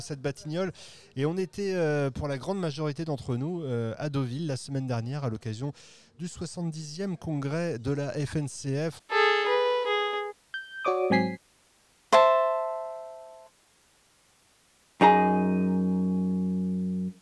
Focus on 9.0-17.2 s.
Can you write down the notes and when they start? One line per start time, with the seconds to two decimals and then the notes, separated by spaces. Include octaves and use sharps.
9.12 G#4 A4
9.49 B4
9.87 G#4
10.54 G6
10.85 F#4 C#5 D5 D6 D#6
11.10 G#2 F#3 C4 G#5 B6 C7
12.12 C5 E5 A5
15.01 F#2 D#4 G#4 A#5